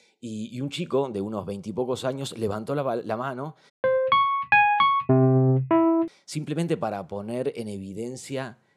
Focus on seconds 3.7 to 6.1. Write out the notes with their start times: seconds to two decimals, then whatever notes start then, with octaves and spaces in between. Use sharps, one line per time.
3.84 C5
4.12 C#6
4.52 G#5
4.80 C#6
5.09 C3
5.71 E4